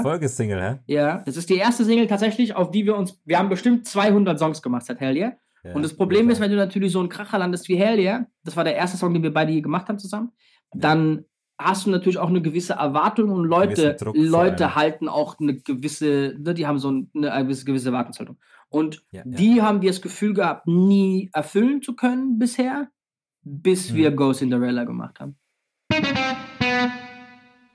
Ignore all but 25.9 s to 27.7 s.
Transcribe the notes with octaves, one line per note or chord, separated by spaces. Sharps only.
D#4
C#4
C4
B3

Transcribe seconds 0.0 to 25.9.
Folgesingle, hä? Ja, das ist die erste Single tatsächlich, auf die wir uns, wir haben bestimmt 200 Songs gemacht seit Hell Yeah. Ja, und das Problem ist, wenn du natürlich so einen Kracher landest wie Hell Yeah, das war der erste Song, den wir beide hier gemacht haben zusammen, dann hast du natürlich auch eine gewisse Erwartung und Leute, Leute halten auch eine gewisse, ne, die haben so eine, eine gewisse Erwartungshaltung. Und ja, die ja. haben wir das Gefühl gehabt, nie erfüllen zu können bisher, bis hm. wir Go Cinderella gemacht haben.